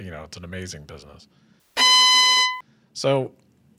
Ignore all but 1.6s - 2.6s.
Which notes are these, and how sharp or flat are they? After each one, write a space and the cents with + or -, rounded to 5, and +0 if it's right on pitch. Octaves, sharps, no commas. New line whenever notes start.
B5 +40